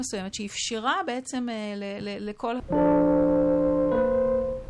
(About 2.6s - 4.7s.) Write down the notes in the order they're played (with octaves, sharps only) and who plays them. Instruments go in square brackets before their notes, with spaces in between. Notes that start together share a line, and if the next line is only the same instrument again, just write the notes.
[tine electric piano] F3 D4 A4 [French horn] C5
[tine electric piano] A#3 B4